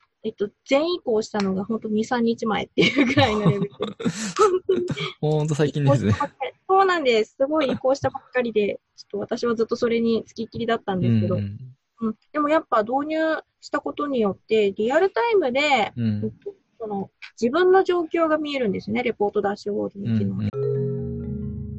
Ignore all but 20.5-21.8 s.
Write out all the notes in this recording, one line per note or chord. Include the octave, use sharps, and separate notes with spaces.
C3 G#4
A#4
F3 A#3 G#4
D#2
C#3 G#3
G#2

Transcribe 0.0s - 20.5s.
えっと、全移行したのがほんと2、3日前っていうぐらいのレベルで。本当最近ですねそうなんです。すごい移行したばっかりで、ちょっと私はずっとそれに付きっきりだったんですけど、うんうん、でもやっぱ導入したことによって、リアルタイムで、うん。えっとその自分の状況が見えるんですよね、レポートダッシュボードうんの機能で。